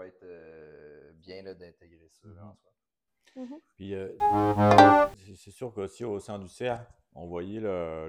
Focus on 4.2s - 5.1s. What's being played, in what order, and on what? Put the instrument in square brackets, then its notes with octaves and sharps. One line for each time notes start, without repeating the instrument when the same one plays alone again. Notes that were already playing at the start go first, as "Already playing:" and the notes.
Already playing: [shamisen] G#4
[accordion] G#2
G#2
[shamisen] F4
[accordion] D4 [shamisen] G4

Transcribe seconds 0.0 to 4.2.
être euh, bien d'intégrer ça en mm-hmm. soi. Mm-hmm. Puis euh,